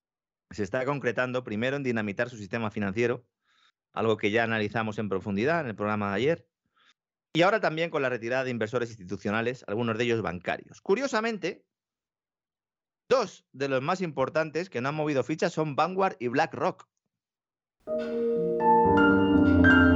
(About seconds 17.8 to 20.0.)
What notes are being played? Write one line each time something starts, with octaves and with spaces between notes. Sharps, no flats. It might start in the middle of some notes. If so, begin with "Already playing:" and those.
A#3 D#5
A#3
F3
A#3 A5
G2
F6
D4
F2
F2
G6
F6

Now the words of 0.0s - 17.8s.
se está concretando primero en dinamitar su sistema financiero, algo que ya analizamos en profundidad en el programa de ayer, y ahora también con la retirada de inversores institucionales, algunos de ellos bancarios. Curiosamente, Dos de los más importantes que no han movido fichas son Vanguard y BlackRock,